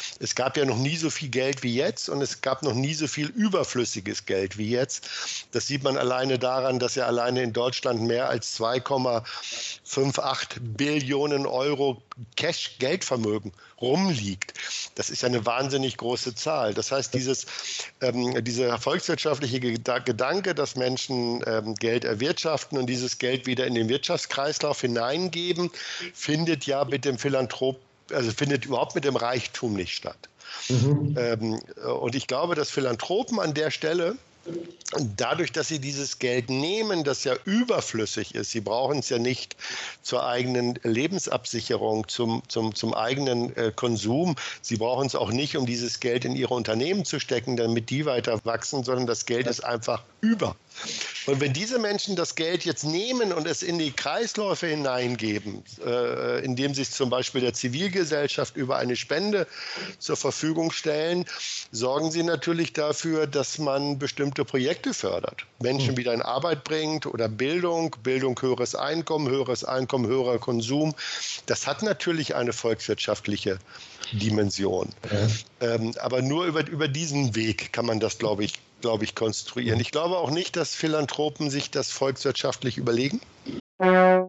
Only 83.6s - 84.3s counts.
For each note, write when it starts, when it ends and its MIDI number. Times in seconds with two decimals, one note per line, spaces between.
83.81 84.17 54